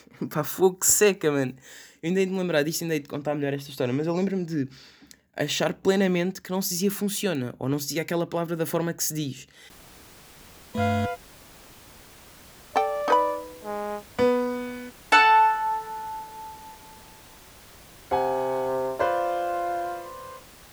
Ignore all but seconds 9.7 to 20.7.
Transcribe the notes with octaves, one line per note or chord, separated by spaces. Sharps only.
G2 A3 B4 F5
A4 D5 G5
D#4 B4 B5
G#3
B3
A4 F#5 A5
C3 F#5 G#5
F4 B4 C5 D5